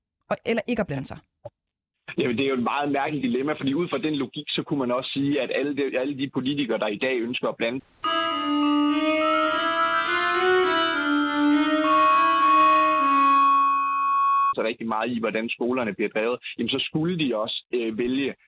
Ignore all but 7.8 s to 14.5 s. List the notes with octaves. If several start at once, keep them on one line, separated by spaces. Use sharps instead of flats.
E4 D#6
D4
D6
D#4
E6
F6
E4 E6
F6
G6
F4 F#6
F#4
E4
D4 F6
D4
D#4
C#6
E4
D#4 C#6
C#4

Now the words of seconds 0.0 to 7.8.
eller ikke at blande sig. Jamen, det er jo et meget mærkeligt dilemma, fordi ud fra den logik, så kunne man også sige, at alle de, alle de politikere, der i dag ønsker at blande